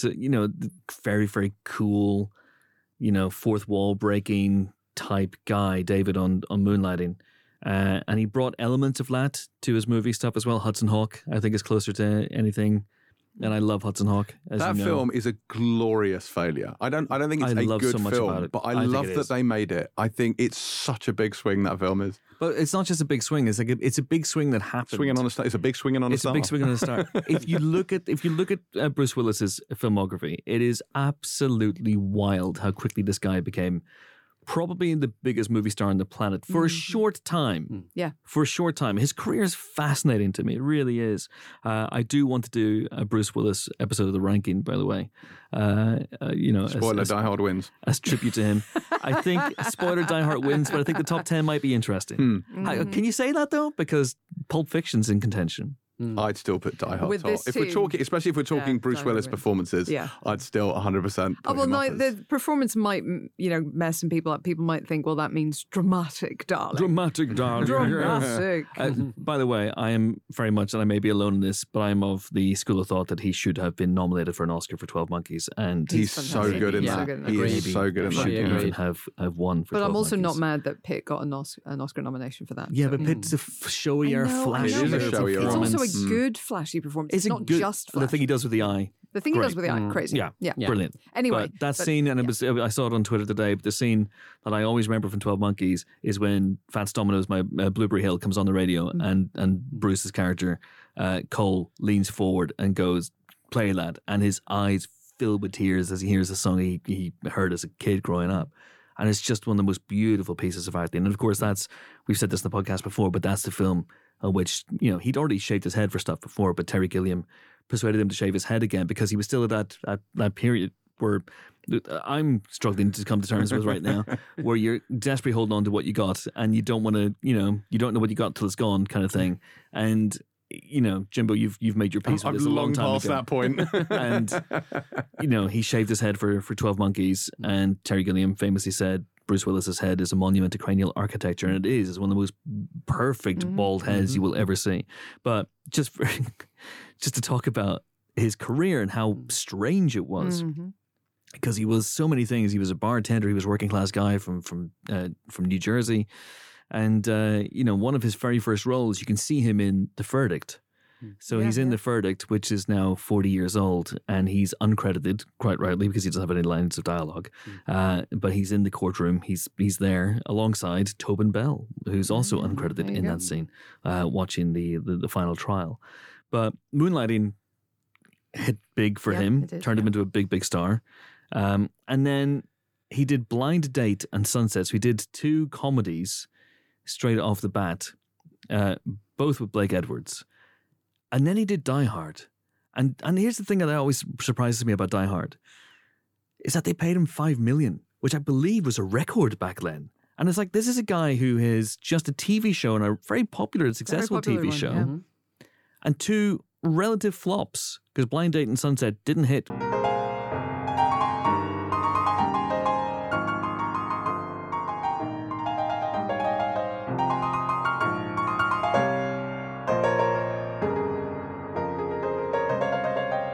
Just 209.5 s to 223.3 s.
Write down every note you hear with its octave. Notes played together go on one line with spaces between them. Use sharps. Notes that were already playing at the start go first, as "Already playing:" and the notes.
Already playing: C2 A#2 G3
A#4
G#4 C5
F5 G#5
G1 F2 C3
G#5
G5 A#5
C#6
G#5 C6
G1 G2 D#3 G3 A#5 C#6
C6 D#6
A#5 C#6
C6 D#6
G#5 C6
D#2 C#3 G3 G5 A#5
G#5 C6
C5 D#5
G#5 C6
G#1 G#2 F3 C#6 F6
C#6 F6
C6 D#6
A#5 C#6
C6 D#6
C6 D#6
G1 G2 F3 C6 D#6
A#5 C#6
G#5 C6
G5 A#5
A#1 G#2 D#3
C6
A#5
F5 G#5
D#5 G5
F5 G#5
D#5 G5
A#1 G#2 G3 D#5 G5
C#5 F5
G#5
D#5 G5
F5 G#5
C5 D#5
C2 C3 F3
G5 A#5
G#5 C6
C6 D#6
C6 D#6
C6 D#6
C#6 F6
A#1 G#2 F3 C#6 F6
C#6
C6 D#6
C#6 F6
C6 D#6
F5 G#5
C2 C3 G3 C#5 F5
A#1 A#2 F3 C5 D#5
A#4 C#5
A#4 C#5
A#4
G1 F2 C#3 G3 G#4
A#4
G#4
F2 C#3 F3 A#4
G#4
A#4
G#4 C5
A#4
A#4 C#5
C#2 C3 G3 C5 D#5
C#5 F5
C#5 F5
C5 D#5
C#5 F5
D#5 G5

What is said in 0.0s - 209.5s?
uh, you know, very, very cool. You know, fourth wall breaking type guy, David on on Moonlighting. Uh, and he brought elements of that to his movie stuff as well. Hudson Hawk, I think, is closer to anything. And I love Hudson Hawk. As that you know. film is a glorious failure. I don't. I don't think it's I a love good so much film, about it. but I, I love that is. they made it. I think it's such a big swing that film is But it's not just a big swing. It's like a, it's a big swing that happened. swinging on a. sta- It's a big swinging on It's a a star. big swing on the start. if you look at if you look at uh, Bruce Willis's filmography, it is absolutely wild how quickly this guy became probably the biggest movie star on the planet for a short time. Yeah. For a short time, his career is fascinating to me. It really is. Uh, I do want to do a Bruce Willis episode of the ranking, by the way. Uh, uh, you know, Spoiler: as, Die Hard wins. as tribute to him. I think spoiler Die Hard wins, but I think the top ten might be interesting. Hmm. I- can you say that though? Because Pulp Fiction's in contention. I'd still put Die Hard With top. this If we're talking, especially if we're talking Yeah, Bruce Willis performances, Yeah. I'd still 100%. Oh well, him no, up as- the performance might, mm, you know, mess some people up. People might think, well, that means dramatic, darling. Dramatic, darling. Dramatic. Uh, by the way, I am very much, and I may be alone in this, but I am of the school of thought that he should have been nominated for an Oscar for Twelve Monkeys, and He's He's so good in that. He's so that. good in that. He is so good in that. should agreed. even have have won for. But 12 I'm also Monkeys. not mad that Pitt got an Oscar, an Oscar nomination for that. Yeah, So- but Pitt's a f- showier, I know, flashier It is a showier it's performance. also a good flashy performance. It's It's not good, just the thing he does with the eye. The thing he does with the eye, crazy. Yeah, yeah, brilliant. Anyway, but that but- scene, and it was I saw it on Twitter today. But the scene that I always remember from Twelve Monkeys is when Fats Domino's "My uh, Blueberry Hill" comes on the radio, Mm-hmm. and and Bruce's character uh, Cole leans forward and goes, "Play lad," and his eyes fill with tears as he hears the song he he heard as a kid growing up. And it's just one of the most beautiful pieces of acting. And of course, that's we've said this in the podcast before, but that's the film on which you know he'd already shaved his head for stuff before, but Terry Gilliam persuaded him to shave his head again because he was still at that that, that period where uh, I'm struggling to come to terms with right now, where you're desperately holding on to what you got and you don't want to, you know, you don't know what you got till it's gone, kind of thing. And you know, Jimbo, you've you've made your peace with this a long long time past ago that point. and you know he shaved his head for for 12 monkeys and terry gilliam famously said bruce willis's head is a monument to cranial architecture and it is. It's one of the most perfect bald heads you will ever see. But just for, just to talk about his career and how strange it was because he was so many things. He was a bartender he was a working class guy from from uh, from new jersey. And uh, you know one of his very first roles you can see him in the verdict so Yeah, he's in yeah. the verdict, which is now 40 years old, and he's uncredited, quite rightly, because he doesn't have any lines of dialogue. Uh, but he's in the courtroom. He's he's there alongside Tobin Bell, who's also uncredited in go. that scene, uh, watching the, the the final trial. But Moonlighting hit big for Yeah, him, did, turned him into a big big star, um, and then he did Blind Date and Sunset. So he did two comedies straight off the bat, uh, both with Blake Edwards. And then he did Die Hard. And and here's the thing that always surprises me about Die Hard is that they paid him five million, which I believe was a record back then. And it's like this is a guy who is just a TV show and a very popular and successful popular TV one, show, yeah. Mm-hmm. and two relative flops because Blind Date and Sunset didn't hit